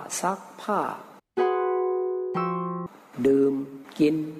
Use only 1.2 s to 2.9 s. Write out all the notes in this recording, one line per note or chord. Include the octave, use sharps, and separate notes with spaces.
F#4 G#4 B4 F#5 C6
F3 G5 C6 C#6 E6